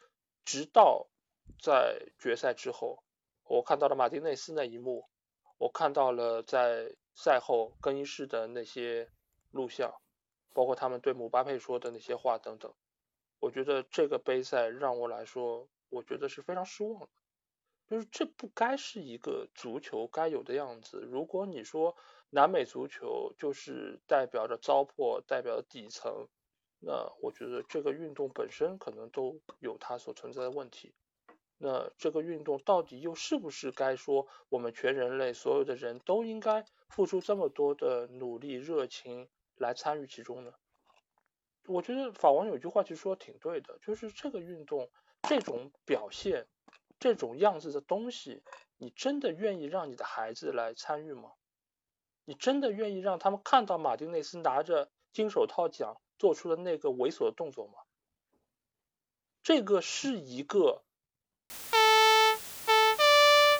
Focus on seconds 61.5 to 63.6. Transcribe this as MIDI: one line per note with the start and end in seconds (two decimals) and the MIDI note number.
61.74 62.31 69
62.68 62.91 69
62.99 63.55 74